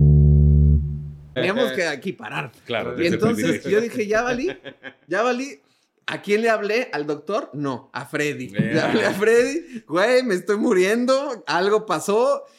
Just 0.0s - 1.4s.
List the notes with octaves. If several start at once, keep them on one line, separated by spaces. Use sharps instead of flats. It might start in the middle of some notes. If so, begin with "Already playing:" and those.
Already playing: D2